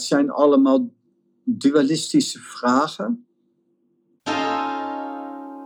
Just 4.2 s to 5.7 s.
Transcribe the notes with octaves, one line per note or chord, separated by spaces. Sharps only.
C#4 D#4 F4 A4 C5 D#5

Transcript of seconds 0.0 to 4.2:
zijn allemaal dualistische vragen.